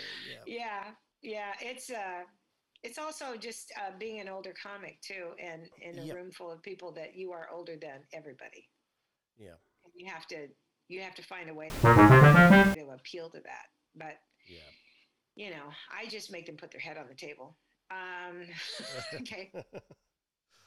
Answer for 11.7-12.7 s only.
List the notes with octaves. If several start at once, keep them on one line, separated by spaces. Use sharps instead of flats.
A#2
G#2
C3
D3
F3
G3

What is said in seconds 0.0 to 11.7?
yeah. Yeah, yeah. It's uh, it's also just uh, being an older comic too, and in a Yep. room full of people that you are older than everybody. Yeah. And you have to you have to find a way